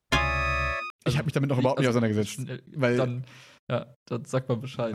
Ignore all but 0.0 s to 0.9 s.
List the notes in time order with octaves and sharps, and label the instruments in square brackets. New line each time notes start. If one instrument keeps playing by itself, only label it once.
[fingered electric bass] C#2 C3 [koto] F4 G#5 [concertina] C#5 D5 E5 [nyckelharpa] D#6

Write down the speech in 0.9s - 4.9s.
Also, ich habe mich damit noch überhaupt nicht also, auseinandergesetzt. Schnell, weil dann, ja, dann sagt man Bescheid.